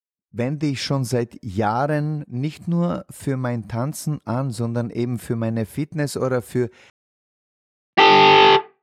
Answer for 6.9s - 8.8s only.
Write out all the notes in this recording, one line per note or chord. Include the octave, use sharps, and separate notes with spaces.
G4 A4